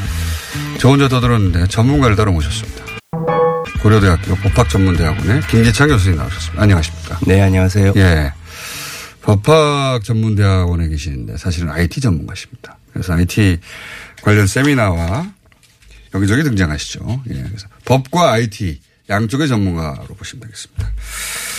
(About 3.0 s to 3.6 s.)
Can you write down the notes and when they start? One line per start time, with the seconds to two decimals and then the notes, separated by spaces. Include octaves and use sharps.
3.13 E3
3.28 E3 B4 D5 G#5 C#6